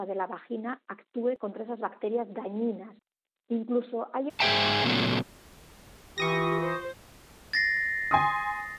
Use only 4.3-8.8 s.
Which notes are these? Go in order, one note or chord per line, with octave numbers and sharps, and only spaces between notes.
G#2 G#4 C5 E5 G5 A5
A#2 C#3 F#3 A3 B3
E3 F4 G4 C#6 D#6 A#6
C5
A6 A#6 C7
G#5 C6 D#6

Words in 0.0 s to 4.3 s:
de la vagina actúe contra esas bacterias dañinas. Incluso hay